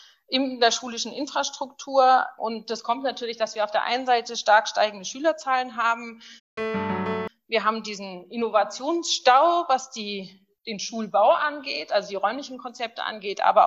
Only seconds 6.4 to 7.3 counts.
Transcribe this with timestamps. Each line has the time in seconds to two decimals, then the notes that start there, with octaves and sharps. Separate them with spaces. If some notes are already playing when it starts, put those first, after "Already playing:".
6.57 A3
6.74 G2
6.89 F#3
7.06 A3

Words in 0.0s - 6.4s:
in der schulischen Infrastruktur. Und das kommt natürlich, dass wir auf der einen Seite stark steigende Schülerzahlen haben.